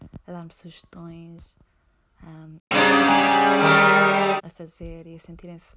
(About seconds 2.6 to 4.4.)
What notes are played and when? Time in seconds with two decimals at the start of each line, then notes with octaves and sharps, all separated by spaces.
2.72 G#2 C#3 G3 D4
3.09 G3 G#5
3.61 D#3 A3 A#4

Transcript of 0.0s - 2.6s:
a dar-me sugestões, um,